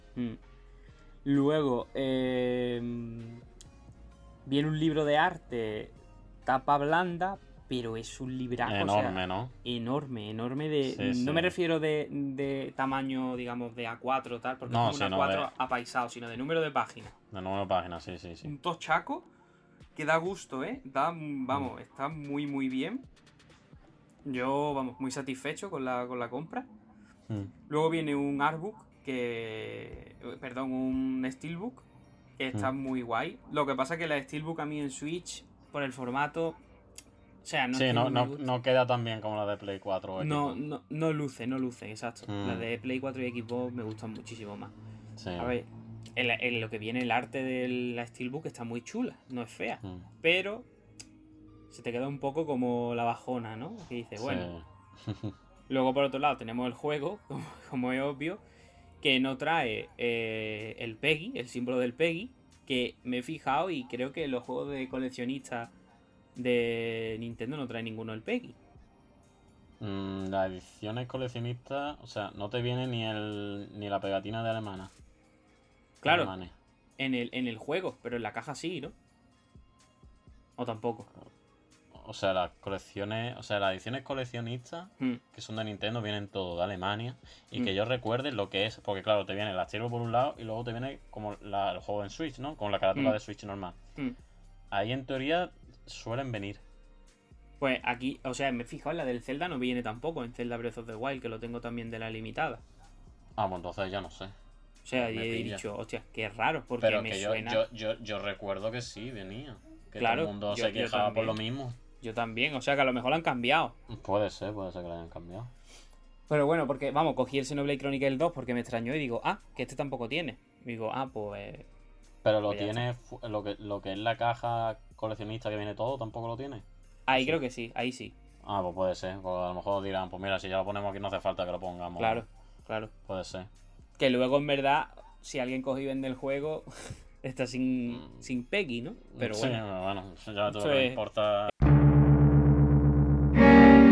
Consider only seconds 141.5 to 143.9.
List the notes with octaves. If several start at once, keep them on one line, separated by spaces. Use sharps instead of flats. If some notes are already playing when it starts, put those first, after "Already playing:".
C#2 D3
G3 A#3 C#4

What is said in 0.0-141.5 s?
mm. Luego, eh, viene un libro de arte, tapa blanda, pero es un librazo. o sea, Enorme, ¿no? enorme, enorme de... Sí, sí. No me refiero de, de tamaño, digamos, de A4 o tal, porque No, es un no, A4 de- apaisado, sino de número de páginas. De nueva página, sí, sí, sí. un tochaco que da gusto, ¿eh? Da, vamos, está muy, muy bien. Yo, vamos, muy satisfecho con la, con la compra. Mm. Luego viene un artbook que... Perdón, un steelbook que está Mm. muy guay. Lo que pasa es que la steelbook a mí en Switch, por el formato... O sea, no, sí, no, no, no queda tan bien como la de Play 4 o no, Xbox. no, no luce, no luce, exacto. Mm. La de Play 4 y Xbox me gustan muchísimo más. Sí. A ver, en, la- en lo que viene el arte de la Steelbook está muy chula, no es fea. Mm. Pero se te queda un poco como la bajona, ¿no? Que dices, bueno. Sí. Luego por otro lado tenemos el juego, como, como es obvio, que no trae eh, el PEGI, el símbolo del PEGI, que me he fijado y creo que los juegos de coleccionistas de Nintendo no trae ninguno el PEGI. Mm, las ediciones coleccionistas, o sea, no te viene ni el ni la pegatina de alemana. Claro, Alemanes. en el, en el juego, pero en la caja sí, ¿no? O tampoco. O sea, las colecciones, o sea, las ediciones coleccionistas Hmm, que son de Nintendo vienen todo de Alemania y Mm. que yo recuerde lo que es, porque claro, te viene el archivo por un lado y luego te viene como la- el juego en Switch, ¿no? Con la carátula Mm. de Switch normal. Ahí en teoría suelen venir. Pues aquí, o sea, me he fijado en la del Zelda, no viene tampoco en Zelda Breath of the Wild, que lo tengo también de la limitada. Ah, pues entonces ya no sé. O sea, Me y he dicho, hostia, qué raro, porque Pero me que yo, suena. yo, yo, yo recuerdo que sí, venía. Que Claro, todo el mundo yo- se yo quejaba por lo mismo. Yo también, o sea que a lo mejor lo han cambiado. Puede ser, puede ser que lo hayan cambiado. Pero bueno, porque, vamos, cogí el Xenoblade Chronicle 2 porque me extrañó y digo, ah, que este tampoco tiene. Y digo, ah, pues. Pero lo Pues tiene, lo que, lo que es la caja coleccionista que viene todo, tampoco lo tiene. Ahí Sí. creo que sí, ahí sí. Ah, pues puede ser. Pues a lo mejor dirán, pues mira, si ya lo ponemos aquí no hace falta que lo pongamos. Claro, claro. Puede ser. Que luego, en verdad, si alguien coge y vende el juego, está sin, sin Peggy, ¿no? Pero sí, bueno. bueno, ya todo es- importa.